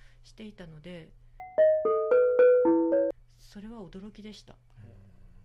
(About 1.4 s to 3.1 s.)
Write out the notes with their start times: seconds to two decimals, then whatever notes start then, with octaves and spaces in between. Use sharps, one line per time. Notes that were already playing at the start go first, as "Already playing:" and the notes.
Already playing: F#5
1.58 D#5
1.85 A4
2.11 B4
2.39 B4
2.65 E4
2.92 C#5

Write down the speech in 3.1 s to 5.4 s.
それは驚きでした。